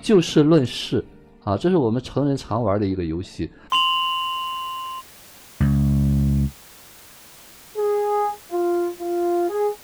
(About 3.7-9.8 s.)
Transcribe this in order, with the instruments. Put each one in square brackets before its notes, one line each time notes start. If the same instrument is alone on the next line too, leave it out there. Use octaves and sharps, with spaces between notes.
[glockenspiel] C6 F7 F#7
[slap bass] C#2
[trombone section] G#4
F4
F4
G#4